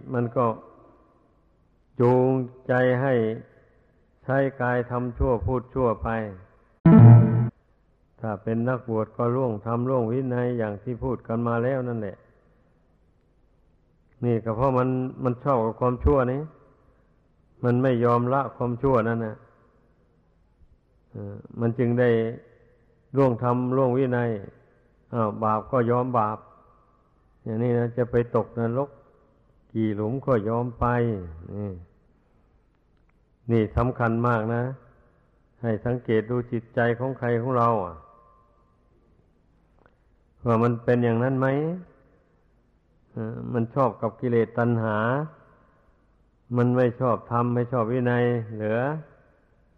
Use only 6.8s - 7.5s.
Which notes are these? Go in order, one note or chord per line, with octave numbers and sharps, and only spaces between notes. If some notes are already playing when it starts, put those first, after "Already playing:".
E3
A3
A#2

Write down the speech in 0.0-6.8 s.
มันก็จูงใจให้ใช้กายทำชั่วพูดชั่วไป